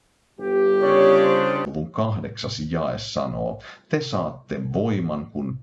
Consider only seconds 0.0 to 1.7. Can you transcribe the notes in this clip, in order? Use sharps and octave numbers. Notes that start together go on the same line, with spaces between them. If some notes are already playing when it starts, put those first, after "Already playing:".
G1 G3 G4
C#3 D4 C#5
C5